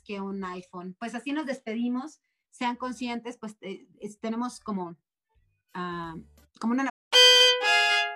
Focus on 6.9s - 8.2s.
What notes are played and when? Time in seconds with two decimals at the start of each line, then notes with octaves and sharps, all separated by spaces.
7.13 B4 G6
7.62 G#4 F5